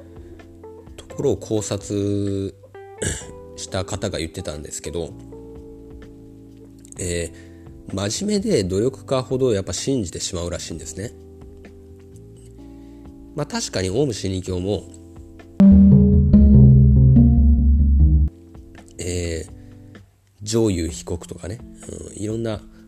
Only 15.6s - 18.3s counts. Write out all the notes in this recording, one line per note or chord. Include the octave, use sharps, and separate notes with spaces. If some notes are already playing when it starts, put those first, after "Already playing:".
Already playing: G3
D#2
C#3
D#2
C#2 G#3
C3
C#2
C3
C#2 A#3
C#2
C#2
C#2
D#2